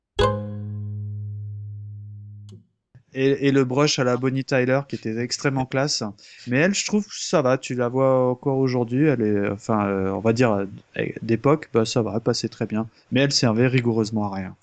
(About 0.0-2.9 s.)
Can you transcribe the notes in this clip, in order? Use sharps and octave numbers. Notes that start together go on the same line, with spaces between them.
G#2 G#4 B4 C5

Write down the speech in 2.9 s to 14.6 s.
et, et le brush à la Bonnie Tyler qui était extrêmement classe. Mais elle, je trouve, ça va. Tu la vois encore aujourd'hui. Elle est, enfin, euh, on va dire euh, d'époque, bah ça va, elle passait très bien. Mais elle servait rigoureusement à rien.